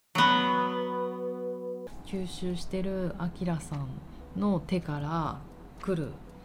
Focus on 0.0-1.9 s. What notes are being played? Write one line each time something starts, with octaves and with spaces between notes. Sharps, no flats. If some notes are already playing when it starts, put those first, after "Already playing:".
F#3 B3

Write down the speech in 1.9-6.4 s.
吸収してるアキラさんの手から来る